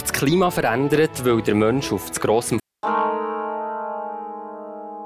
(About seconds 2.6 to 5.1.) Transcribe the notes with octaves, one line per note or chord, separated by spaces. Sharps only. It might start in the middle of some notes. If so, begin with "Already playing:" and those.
G#3 A3 D#4 A#4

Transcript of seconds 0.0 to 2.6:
das Klima verändert, weil der Mensch auf zu grossem